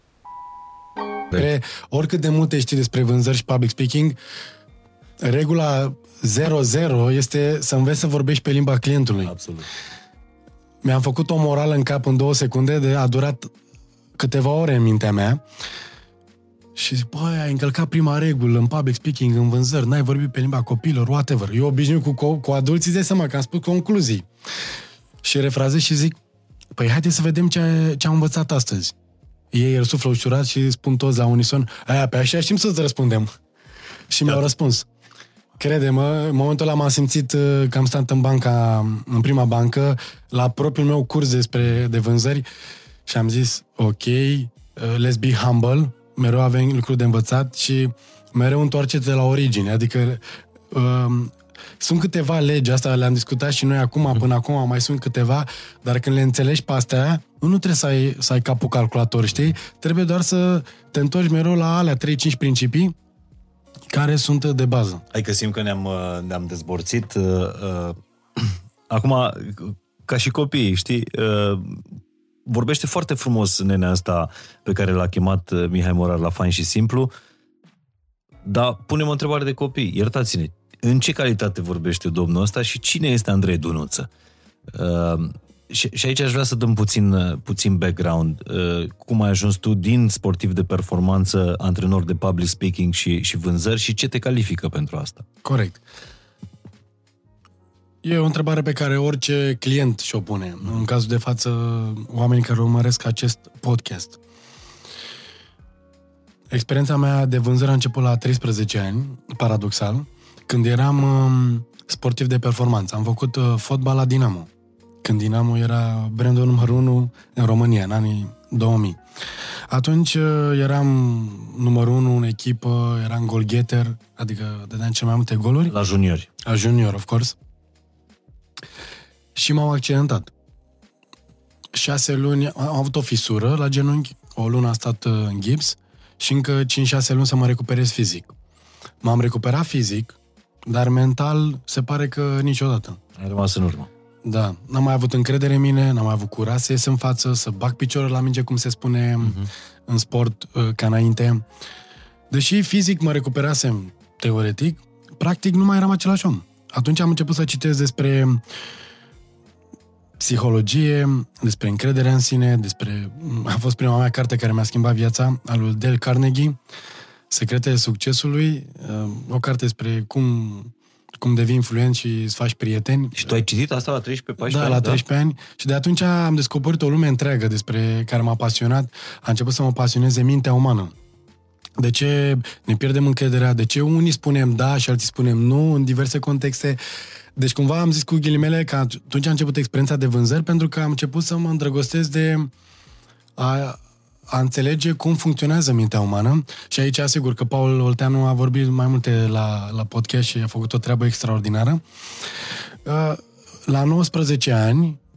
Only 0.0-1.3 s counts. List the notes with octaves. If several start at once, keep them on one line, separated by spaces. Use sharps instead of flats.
G#5 B5
G#3 C#4 G5 A#5 C#6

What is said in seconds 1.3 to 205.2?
despre oricât de multe știi despre vânzări și public speaking. Regula 0-0 este să înveți să vorbești pe limba clientului. Absolut. Mi-am făcut o morală în cap în două secunde, de a durat câteva ore în mintea mea. Și zic, băi, ai încălcat prima regulă în public speaking, în vânzări, n-ai vorbit pe limba copilor, whatever. Eu obișnuit cu, cu, cu adulții, de seama că am spus concluzii. Și refrazez și zic, păi haideți să vedem ce, ce am învățat astăzi. Ei răsuflă ușurat și spun toți la unison, aia, pe așa știm să-ți răspundem. Și mi-au răspuns. Crede-mă, în momentul ăla m-am simțit uh, că am stat în banca, în prima bancă, la propriul meu curs despre de vânzări și am zis, ok, uh, let's be humble, mereu avem lucruri de învățat și mereu întoarce-te la origine, adică um, sunt câteva legi, asta le-am discutat și noi acum, până acum mai sunt câteva, dar când le înțelegi pe astea, nu trebuie să ai, să ai capul calculator, știi? Trebuie doar să te întorci mereu la alea 3-5 principii care sunt de bază. Hai că simt că ne-am, uh, ne-am dezborțit. uh, uh, Acum, ca și copiii, știi, uh, vorbește foarte frumos nenea asta pe care l-a chemat uh, Mihai Morar la Fain și Simplu, dar punem o întrebare de copii. Iertați-ne, în ce calitate vorbește domnul ăsta și cine este Andrei Dunuță? Uh, și, și aici aș vrea să dăm puțin, uh, puțin background. Uh, cum ai ajuns tu din sportiv de performanță, antrenor de public speaking și, și vânzări și ce te califică pentru asta? Corect. E o întrebare pe care orice client și-o pune. În cazul de față, oamenii care urmăresc acest podcast. Experiența mea de vânzări a început la 13 ani, paradoxal, când eram um, sportiv de performanță. Am făcut uh, fotbal la Dinamo, când Dinamo era brandul numărul 1 în România, în anii 2000. Atunci uh, eram numărul 1 în echipă, eram goalgetter, adică dădeam cel mai multe goluri. La juniori. La junior, of course. Și m-am accidentat. Șase luni, am avut o fisură la genunchi, o lună a stat uh, în gips și încă 5-6 luni să mă recuperez fizic. M-am recuperat fizic, dar mental se pare că niciodată. Ai rămas în urmă. Da, n-am mai avut încredere în mine, n-am mai avut curaj să ies în față, să bag piciorul la minge, cum se spune uh-huh. în sport, uh, ca înainte. Deși fizic mă recuperasem teoretic, practic nu mai eram același om. Atunci am început să citesc despre psihologie, despre încrederea în sine, despre... A fost prima mea carte care mi-a schimbat viața, al lui Dale Carnegie, Secretele succesului, uh, o carte despre cum, cum devii influent și îți faci prieteni. Și tu ai citit asta la 13-14 Da, ani? la 13 ani. Și de atunci am descoperit o lume întreagă despre care m-a pasionat. A început să mă pasioneze mintea umană. De ce ne pierdem încrederea? De ce unii spunem da și alții spunem nu în diverse contexte? Deci cumva am zis cu ghilimele că atunci a început experiența de vânzări pentru că am început să mă îndrăgostesc de a, a înțelege cum funcționează mintea umană și aici asigur că Paul Olteanu a vorbit mai multe la, la podcast și a făcut o treabă extraordinară. Uh, La 19 ani